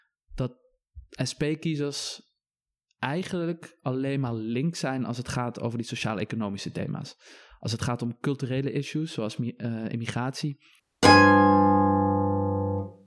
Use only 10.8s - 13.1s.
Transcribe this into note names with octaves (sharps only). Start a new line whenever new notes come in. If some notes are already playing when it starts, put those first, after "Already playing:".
G2 F3 G#5